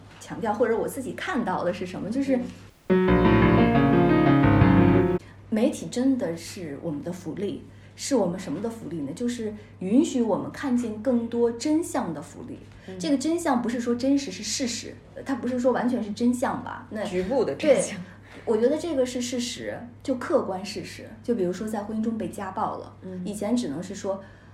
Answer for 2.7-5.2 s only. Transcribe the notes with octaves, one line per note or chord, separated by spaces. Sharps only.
F#3
A#1
A2
A#1
A#3
C#3
F3
D#4
C#3
G#1
F#2
F3
F#3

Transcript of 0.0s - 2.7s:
强调，或者我自己看到的是什么？就是嗯